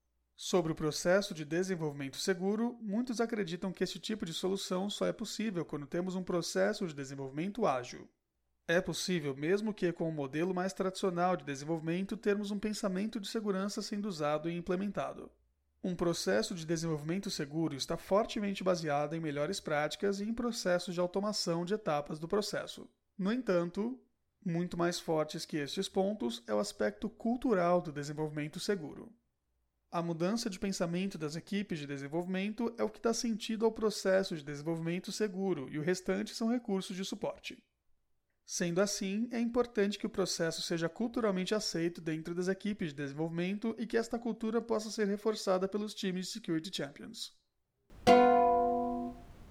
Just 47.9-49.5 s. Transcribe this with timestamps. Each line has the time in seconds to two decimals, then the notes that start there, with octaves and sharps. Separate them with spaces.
48.07 B3 F4